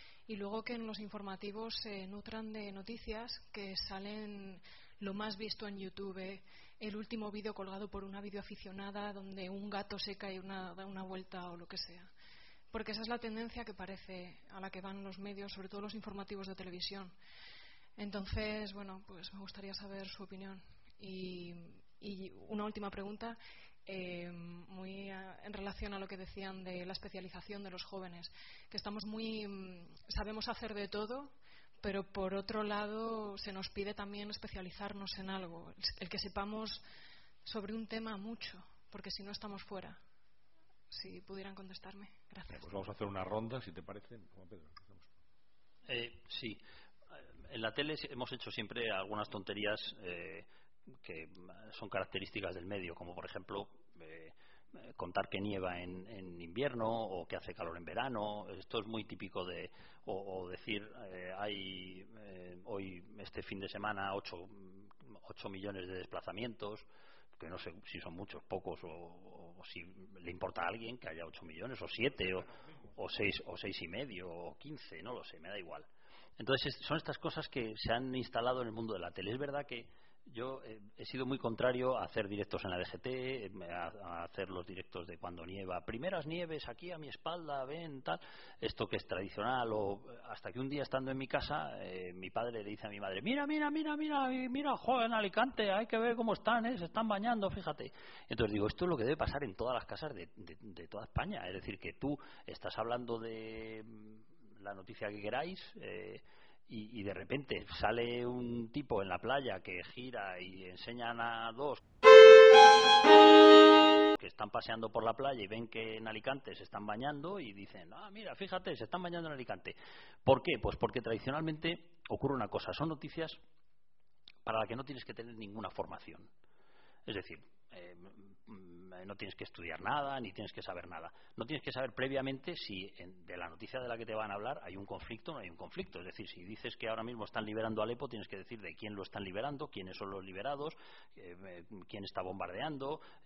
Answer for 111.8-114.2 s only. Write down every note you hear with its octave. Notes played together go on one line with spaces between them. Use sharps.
A4 C5
G5 G#5
D#4 G#4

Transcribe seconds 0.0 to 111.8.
y luego que en los informativos se nutran de noticias que salen lo más visto en YouTube, el último vídeo colgado por una videoaficionada donde un gato se cae una, da una vuelta o lo que sea. Porque esa es la tendencia que parece a la que van los medios, sobre todo los informativos de televisión. Entonces, bueno, pues me gustaría saber su opinión. Y, y una última pregunta eh, muy en relación a lo que decían de la especialización de los jóvenes, que estamos muy mm, sabemos hacer de todo, pero por otro lado se nos pide también especializarnos en algo, el que sepamos sobre un tema mucho, porque si no estamos fuera. Si pudieran contestarme, gracias. Pues vamos a hacer una ronda, si te parece, Pedro. Eh, sí, en la tele hemos hecho siempre algunas tonterías eh, que son características del medio, como por ejemplo eh, contar que nieva en, invierno o que hace calor en verano. Esto es muy típico de. O, decir, eh, hay eh, hoy, este fin de semana, 8, millones de desplazamientos, que no sé si son muchos, pocos, o, si le importa a alguien que haya 8 millones, o 7, o, o 6, o seis y medio, o 15, no lo sé, me da igual. Entonces, son estas cosas que se han instalado en el mundo de la tele. Es verdad que yo eh, he sido muy contrario a hacer directos en la DGT, eh, a, hacer los directos de cuando nieva. Primeras nieves aquí a mi espalda, ven, tal. Esto que es tradicional. O hasta que un día estando en mi casa, eh, mi padre le dice a mi madre: Mira, mira, mira, mira, mira, joven Alicante, hay que ver cómo están, se están bañando, fíjate. Entonces digo: Esto es lo que debe pasar en todas las casas de, de toda España. Es decir, que tú estás hablando de mm, la noticia que queráis. Eh, y, de repente sale un tipo en la playa que gira y enseñan a dos